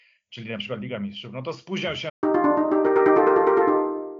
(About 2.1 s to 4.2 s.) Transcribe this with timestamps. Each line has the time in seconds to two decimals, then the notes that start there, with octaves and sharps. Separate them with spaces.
2.23 D#4 G4
2.34 F4
2.44 D4
2.57 D#4
2.71 D#4 G4
2.85 G4 A#4
2.96 G4 A#4
3.06 D#4 G4
3.16 F4 A4
3.27 G4 A#4
3.36 F4 A4
3.47 G4 A#4
3.57 F4 A4
3.67 D#4 G4